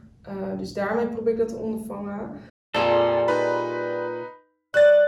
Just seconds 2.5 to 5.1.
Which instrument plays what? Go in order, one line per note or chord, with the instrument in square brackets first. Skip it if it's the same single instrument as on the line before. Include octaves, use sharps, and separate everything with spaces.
[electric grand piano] F2 [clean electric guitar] A#2 A4 [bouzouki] G3 F4 G#4
[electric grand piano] D#4 B4 B5
[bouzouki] F#3 B3 [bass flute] D5 [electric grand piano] F#6 A6